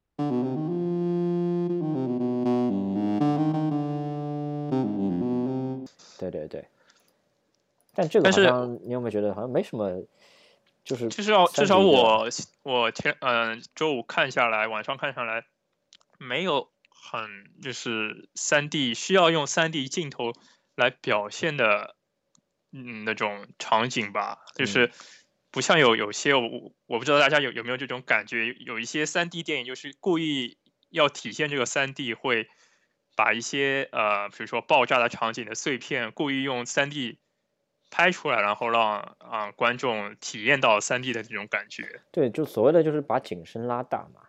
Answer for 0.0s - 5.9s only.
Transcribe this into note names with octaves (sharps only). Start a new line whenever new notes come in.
D3
B2
C3
D#3
F3
F3
D#3
C3
B2
B2
B2
G2
G#2
D3
D#3
D#3
D3
C3
G#2
G2
F2
B2
C3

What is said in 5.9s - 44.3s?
对对对。但这个但是好像你有没有觉得好像没什么，就是至少至少我我前嗯、周五看下来，晚上看下来，没有 很就是三 D 需要用三 D 镜头 来表现的嗯那种场景吧，嗯。就是 不像有有些我我不知道大家有有没有这种感觉，有一些三 D 电影就是故意 要体现这个三 D 会 把一些呃比如说爆炸的场景的碎片故意用三 D 拍出来，然后让啊、观众体验到三 D 的这种感觉。对，就所谓的就是把景深拉大嘛。